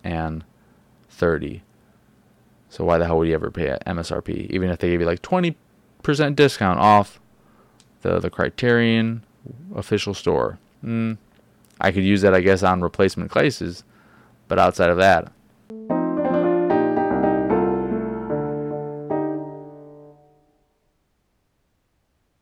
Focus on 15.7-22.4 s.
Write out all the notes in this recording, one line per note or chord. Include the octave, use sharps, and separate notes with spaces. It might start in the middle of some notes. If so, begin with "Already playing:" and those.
Already playing: A3
F3 C4 D#4
D4
C4
F3 D4
D4 F4
A#2 D#4 G4
D#4 G4
C2
D#4 G4
C2 F4 A4
A3
D3
D3
D3 D#4 G4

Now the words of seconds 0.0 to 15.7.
and 30 so why the hell would you ever pay MSRP even if they gave you like 20% discount off the the criterion official store. Mm, i could use that i guess on replacement cases but outside of that